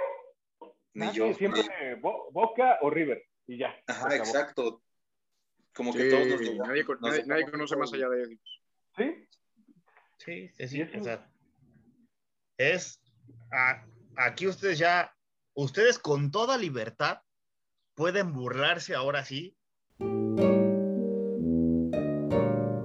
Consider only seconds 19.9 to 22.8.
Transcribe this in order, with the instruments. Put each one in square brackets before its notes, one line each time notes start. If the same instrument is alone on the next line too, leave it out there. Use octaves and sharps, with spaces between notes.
[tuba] A2 [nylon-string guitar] G4
[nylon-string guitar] G3 D#4 C#5
[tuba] A#3
E2
[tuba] D2 [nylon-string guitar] D#5
[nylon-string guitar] A#2 G3 C#5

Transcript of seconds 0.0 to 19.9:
Ni nadie, yo. Siempre ni... Boca o River, y ya. Ajá, exacto. Como sí, que todos los nadie, nadie, nadie conoce más allá de ellos. ¿Sí? Sí, sí, sí. O sea, es. A, aquí ustedes ya ustedes con toda libertad pueden burlarse ahora sí